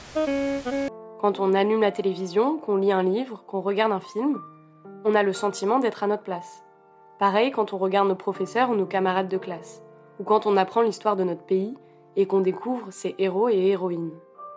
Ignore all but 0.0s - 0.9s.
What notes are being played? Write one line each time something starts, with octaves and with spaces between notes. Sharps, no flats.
D#4
C#4
B3
C#4